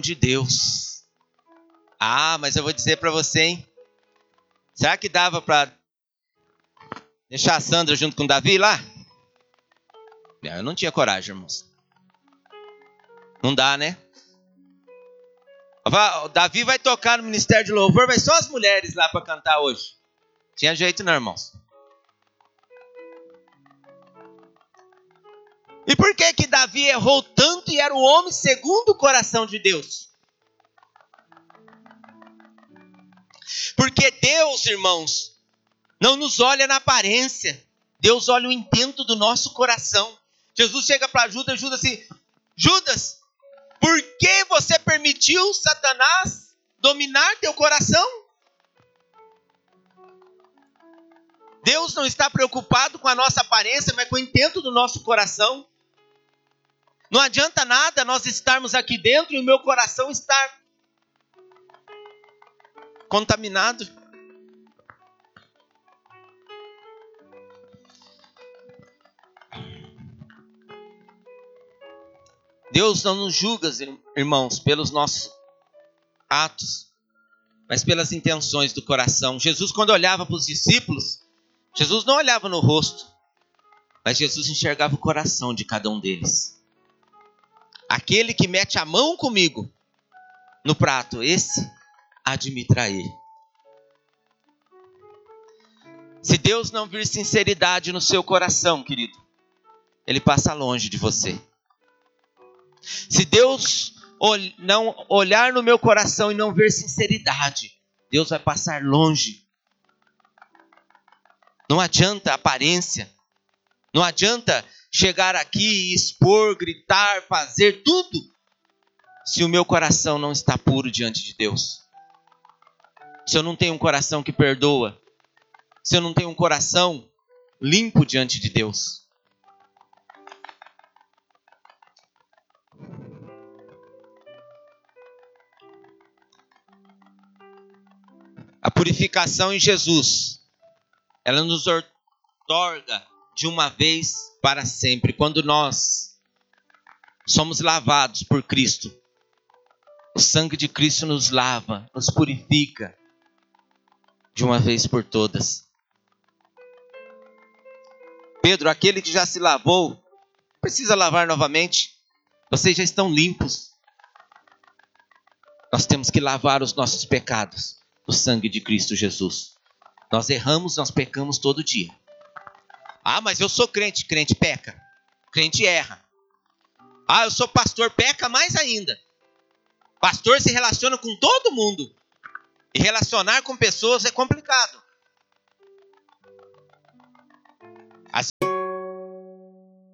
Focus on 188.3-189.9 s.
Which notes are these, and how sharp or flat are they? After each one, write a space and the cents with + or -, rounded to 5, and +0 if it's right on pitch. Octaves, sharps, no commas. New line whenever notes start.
F#3 +30 C#5 +10